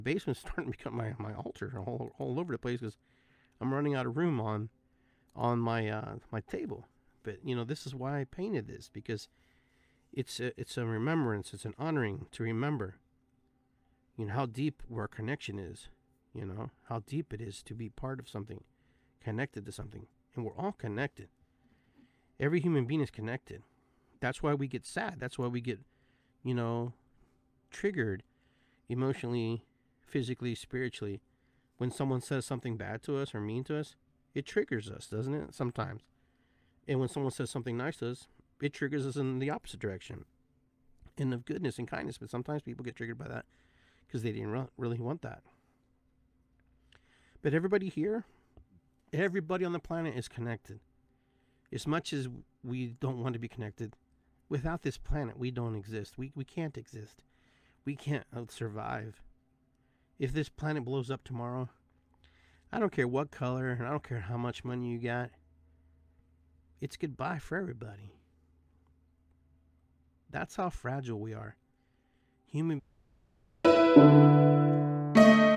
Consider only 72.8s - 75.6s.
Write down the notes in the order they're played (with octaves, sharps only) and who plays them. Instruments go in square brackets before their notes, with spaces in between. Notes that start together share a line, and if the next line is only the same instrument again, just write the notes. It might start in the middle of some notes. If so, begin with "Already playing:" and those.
[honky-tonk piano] E4 B4
[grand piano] D3
[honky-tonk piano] A3 D#5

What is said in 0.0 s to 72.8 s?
basement's starting to become my my altar all all over the place because I'm running out of room on on my uh, my table. But you know, this is why I painted this because it's a, it's a remembrance, it's an honoring to remember. You know how deep our connection is. You know how deep it is to be part of something, connected to something, and we're all connected. Every human being is connected. That's why we get sad. That's why we get, you know, triggered emotionally, physically, spiritually when someone says something bad to us or mean to us it triggers us, doesn't it? Sometimes. And when someone says something nice to us, it triggers us in the opposite direction, in the goodness and kindness. But sometimes people get triggered by that because they didn't really want that. But everybody here, everybody on the planet is connected. As much as we don't want to be connected, without this planet, we don't exist. We, we can't exist. We can't uh, survive. If this planet blows up tomorrow, I don't care what color, and I don't care how much money you got. It's goodbye for everybody. That's how fragile we are. Human